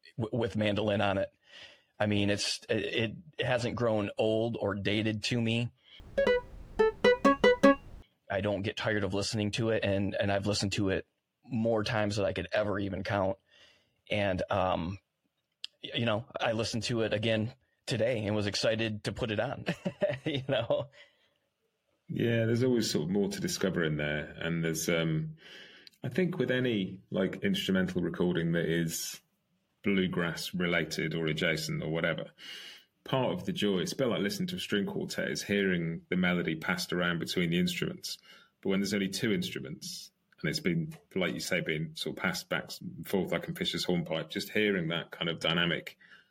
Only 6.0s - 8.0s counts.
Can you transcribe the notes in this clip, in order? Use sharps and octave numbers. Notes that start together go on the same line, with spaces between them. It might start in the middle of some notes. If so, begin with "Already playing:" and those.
C#5
B4
A4
B4
C#4 C#5
B4
C#4 C#5